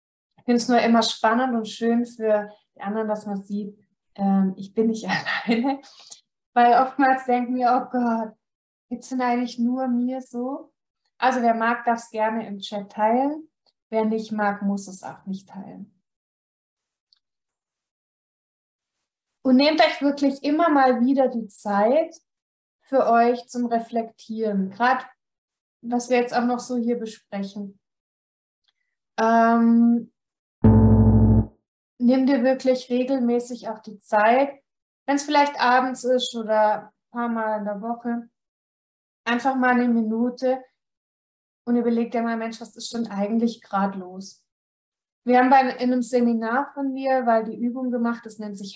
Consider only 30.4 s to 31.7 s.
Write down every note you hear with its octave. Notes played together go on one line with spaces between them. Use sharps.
A#1 G#2 A3